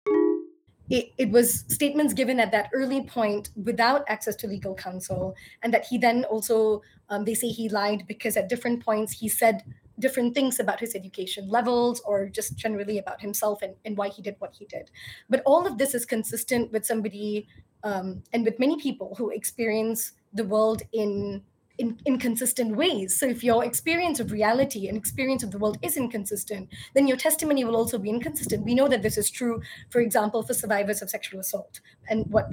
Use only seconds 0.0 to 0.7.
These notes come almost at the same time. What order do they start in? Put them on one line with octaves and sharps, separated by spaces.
G#4 D#4 F4